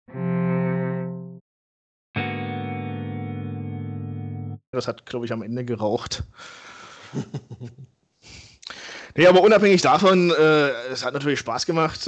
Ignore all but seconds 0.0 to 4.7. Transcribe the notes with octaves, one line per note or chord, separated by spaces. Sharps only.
C3 F3
G#2 D3 A#3 B3 F#4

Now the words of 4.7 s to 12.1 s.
Das hat, glaube ich, am Ende geraucht. nee, aber unabhängig davon, äh, es hat natürlich Spaß gemacht.